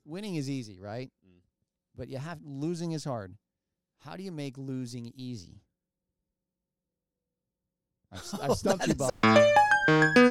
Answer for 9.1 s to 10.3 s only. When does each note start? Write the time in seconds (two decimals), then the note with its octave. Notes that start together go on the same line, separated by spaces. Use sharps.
9.23 A2
9.36 D5
9.56 G#5
9.71 G6
9.88 D#3
10.02 G#6
10.16 B3